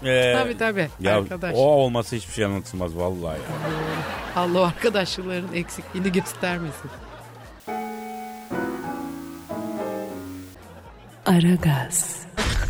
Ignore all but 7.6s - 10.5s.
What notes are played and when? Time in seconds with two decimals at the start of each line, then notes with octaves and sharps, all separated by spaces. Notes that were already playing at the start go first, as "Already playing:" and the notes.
7.67 A3 G#4 F#5
8.50 A1 C3 F#3 F4 B4 F#6
8.82 E2 E3 C#4
9.49 A2 G#3 D#4 E4
9.77 G3 D#4 G#4 A4 C5
10.10 F#2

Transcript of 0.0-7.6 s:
e, Tabii tabii Ya arkadaş. o olmasa hiçbir şey anlatılmaz vallahi ya. Allah arkadaşların eksikliğini göstermesin.